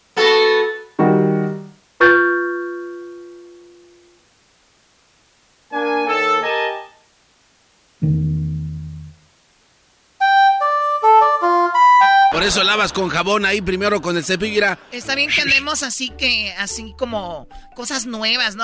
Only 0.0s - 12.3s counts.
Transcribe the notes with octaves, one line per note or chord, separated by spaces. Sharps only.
B3 F#4 A4
D#3 G3 F#4
F4 B4 C#6 F6 G6 A6
A#3 D4 G#5
D#2 A4
G4 A#4 D#5 G#5 A5
E2 D#3 A3
G5
D5
A4
D5
F4
B5
G5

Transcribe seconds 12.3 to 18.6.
Por eso lavas con jabón ahí primero con el cepillo. Mira. Está bien que andemos así que, así como cosas nuevas, ¿no?